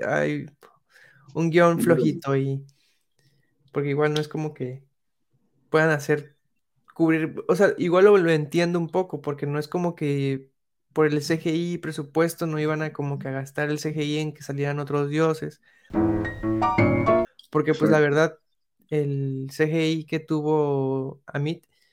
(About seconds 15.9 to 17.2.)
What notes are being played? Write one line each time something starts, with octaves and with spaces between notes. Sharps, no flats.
E2 G#2 E3
A#6
A2
F#5 A#5 D6
G1 A#2 D#3 C#4 C7 C#7
A#3 F4 E5 C#6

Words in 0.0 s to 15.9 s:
Hay un guion flojito y. Porque igual no es como que puedan hacer. Cubrir. O sea, igual lo, lo entiendo un poco, porque no es como que por el CGI presupuesto no iban a como que a gastar el CGI en que salieran otros dioses.